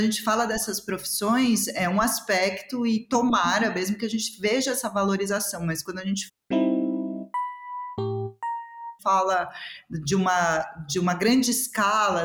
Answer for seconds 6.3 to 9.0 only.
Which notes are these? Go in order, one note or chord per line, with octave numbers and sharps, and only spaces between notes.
G3 C4 D#4 E4
B5
A2 G4
A#5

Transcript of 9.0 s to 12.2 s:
fala de uma, de uma grande escala,